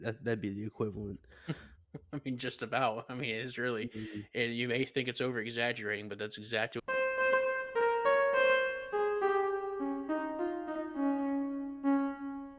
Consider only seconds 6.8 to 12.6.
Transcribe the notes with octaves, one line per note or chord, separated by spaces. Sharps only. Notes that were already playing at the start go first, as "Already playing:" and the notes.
C5
C5
A#4
C#5
C5
G#4
G4
C#4
D#4
F4
D#4
C#4
C#4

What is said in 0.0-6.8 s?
that, that'd be the equivalent. I mean, just about. I mean, it's really. Mhm. And you may think it's over exaggerating, but that's exactly